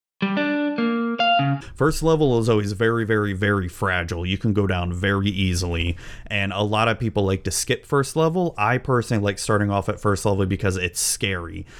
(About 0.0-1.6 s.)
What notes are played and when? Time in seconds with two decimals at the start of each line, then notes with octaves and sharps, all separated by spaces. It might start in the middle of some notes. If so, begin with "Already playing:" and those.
0.22 G3
0.37 D4
0.78 A#3
1.20 F5
1.39 C#3